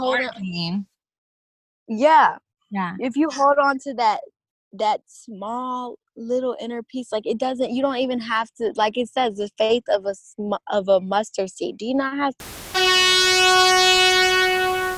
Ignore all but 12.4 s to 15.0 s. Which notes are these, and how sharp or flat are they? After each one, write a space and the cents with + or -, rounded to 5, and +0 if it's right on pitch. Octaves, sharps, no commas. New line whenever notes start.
F#4 +0